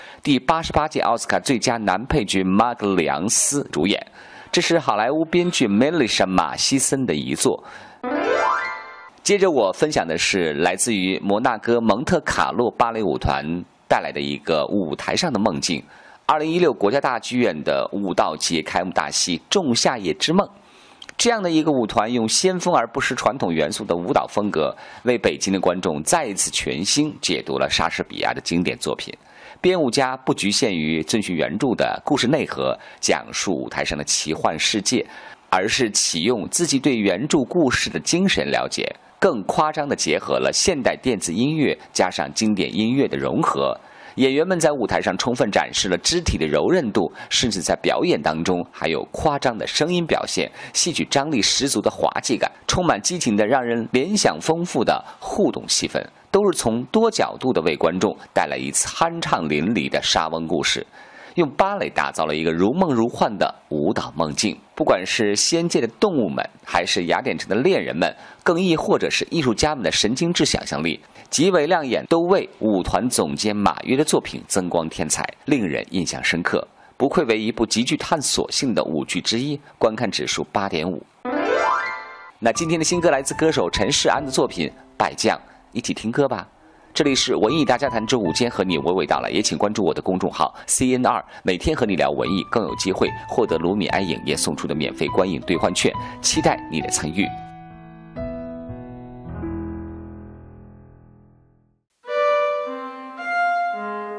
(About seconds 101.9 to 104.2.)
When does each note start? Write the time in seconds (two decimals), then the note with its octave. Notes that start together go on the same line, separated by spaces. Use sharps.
102.05 B4 D5
102.65 C4
103.18 F5
103.72 G#3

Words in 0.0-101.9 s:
第八十八届奥斯卡最佳男配角马格里昂斯主演，这是好莱坞编剧梅丽莎·马西森的遗作。接着我分享的是来自于摩纳哥蒙特卡洛芭蕾舞团带来的一个舞台上的梦境。二零一六国家大剧院的舞蹈节开幕大戏《仲夏夜之梦》，这样的一个舞团用先锋而不失传统元素的舞蹈风格，为北京的观众再一次全新解读了莎士比亚的经典作品。编舞家不局限于遵循原著的故事内核，讲述舞台上的奇幻世界，而是启用自己对原著故事的精神了解，更夸张地结合了现代电子音乐加上经典音乐的融合。演员们在舞台上充分展示了肢体的柔韧度，甚至在表演当中还有夸张的声音表现，戏曲张力十足的滑稽感，充满激情的让人联想丰富的互动戏份，都是从多角度的为观众带来一次酣畅淋漓的莎翁故事。用芭蕾打造了一个如梦如幻的舞蹈梦境。不管是仙界的动物们，还是雅典城的恋人们，更亦或者是艺术家们的神经质想象力，极为亮眼，都为舞团总监马约的作品增光添彩，令人印象深刻。不愧为一部极具探索性的舞剧之一，观看指数八点五。那今天的新歌来自歌手陈世安的作品《败将》，一起听歌吧。这里是文艺大家谈，周五间和你娓娓道来，也请关注我的公众号 CNR，每天和你聊文艺，更有机会获得卢米埃影业送出的免费观影兑换券，期待你的参与。